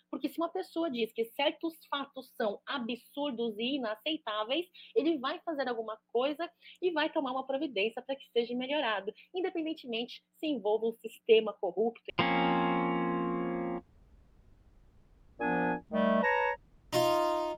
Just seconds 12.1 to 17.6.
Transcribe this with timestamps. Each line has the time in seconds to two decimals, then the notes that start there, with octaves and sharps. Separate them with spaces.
12.19 F3 A#3 C4 C#4
15.39 A#2 F3 B3 D4 G#5
15.90 D#3 G3 A3
16.22 B4 C#5 A5 A#5
16.93 D#4 F4